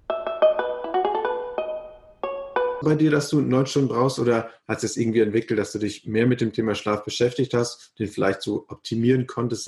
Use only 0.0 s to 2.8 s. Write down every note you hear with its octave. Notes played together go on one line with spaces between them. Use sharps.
E5
E5
D#5
B4
E4
F#4
G#4
A4
B4
D#5
C#5
B4